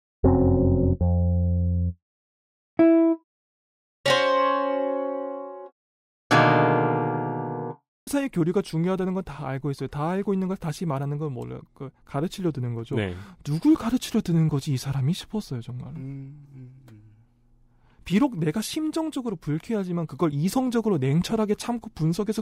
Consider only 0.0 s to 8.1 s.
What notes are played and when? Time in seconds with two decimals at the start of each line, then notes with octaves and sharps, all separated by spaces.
0.24 F1 F#2 F#3 C4
1.01 F2
2.79 E4
4.06 C#4 F#4 C5
6.31 B2 D3 D#3 G#3 A#3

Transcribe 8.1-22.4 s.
사이 교류가 중요하다는 건다 알고 있어요. 다 알고 있는 걸 다시 말하는 건 몰라요. 그 가르치려 드는 거죠. 네. 누굴 가르치려 드는 거지 이 사람이 싶었어요 정말. 음, 음, 음. 비록 내가 심정적으로 불쾌하지만 그걸 이성적으로 냉철하게 참고 분석해서